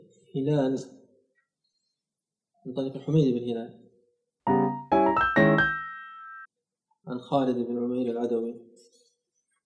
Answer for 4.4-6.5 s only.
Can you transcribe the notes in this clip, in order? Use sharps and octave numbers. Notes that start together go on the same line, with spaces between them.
C#3 G3 B3 A#5
G3 C#4 E4 G#5
A#5
E6
G6
D#3 G#3 C#4 E4 A#6
G6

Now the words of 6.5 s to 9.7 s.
عن خالد بن عمير العدوي.